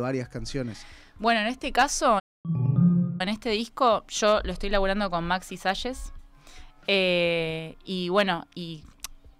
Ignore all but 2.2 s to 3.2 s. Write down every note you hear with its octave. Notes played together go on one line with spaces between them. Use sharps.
E3
B2
C#3
F3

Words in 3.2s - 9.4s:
en este disco, yo lo estoy laburando con Maxi Salles. Eh, y bueno, y